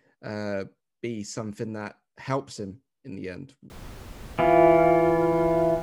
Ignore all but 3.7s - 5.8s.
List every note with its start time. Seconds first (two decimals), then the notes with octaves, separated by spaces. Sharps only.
4.39 E3 F4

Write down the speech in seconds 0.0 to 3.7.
uh, be something that helps him in the end.